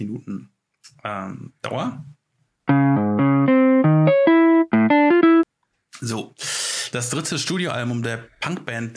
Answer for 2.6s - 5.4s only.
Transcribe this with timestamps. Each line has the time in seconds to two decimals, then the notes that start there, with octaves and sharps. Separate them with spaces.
2.69 C#3
2.96 G#2
3.19 C#3
3.48 C4
3.84 D#3
4.07 C#5
4.27 E4
4.73 A2
4.90 D4
5.10 F4
5.23 E4